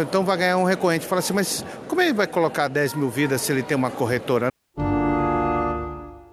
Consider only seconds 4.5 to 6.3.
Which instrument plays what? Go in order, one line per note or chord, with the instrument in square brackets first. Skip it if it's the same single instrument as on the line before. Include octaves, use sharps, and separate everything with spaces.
[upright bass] G1 C#2 [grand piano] D3 [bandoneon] A#3 D4 [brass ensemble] F4 F#4 G#4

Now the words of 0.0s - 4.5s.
Então vai ganhar um recorrente. Fala assim, mas como ele vai colocar 10 mil vidas se ele tem uma corretora?